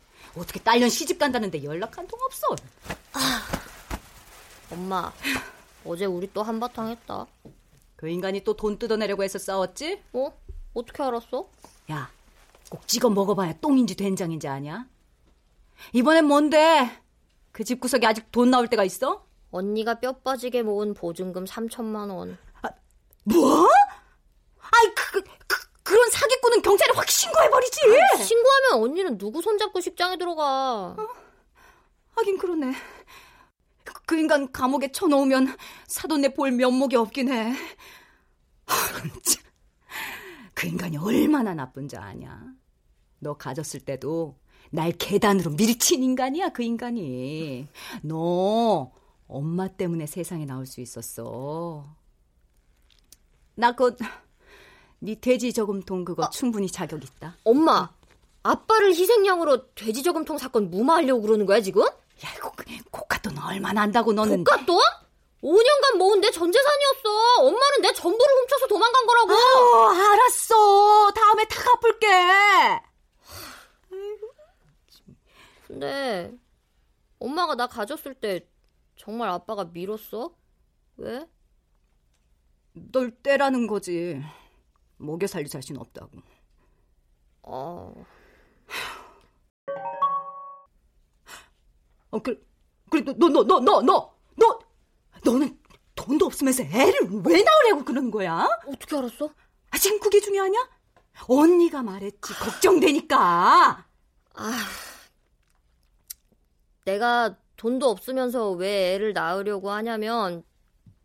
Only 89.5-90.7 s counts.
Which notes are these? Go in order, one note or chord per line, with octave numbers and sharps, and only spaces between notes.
C#5
G5
A#5
D5
C#6